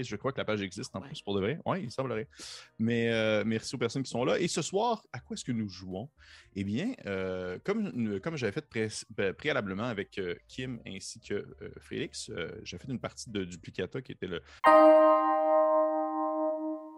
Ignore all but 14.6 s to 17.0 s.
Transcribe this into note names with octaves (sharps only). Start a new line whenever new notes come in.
D#4 D#5 G5 A#5 C6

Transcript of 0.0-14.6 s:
Je crois que la page existe en plus pour de vrai. Oui, il semblerait. Mais merci aux personnes qui sont là. Et ce soir, à quoi est-ce que nous jouons? Eh bien, comme, comme j'avais fait ben, préalablement avec Kim ainsi que Félix, j'ai fait une partie de Duplicata qui était le,